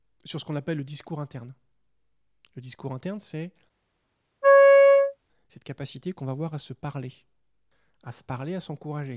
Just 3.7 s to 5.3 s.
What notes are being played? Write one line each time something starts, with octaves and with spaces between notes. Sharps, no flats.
C#5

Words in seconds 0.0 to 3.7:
sur ce qu'on appelle le discours interne. Le discours interne, c'est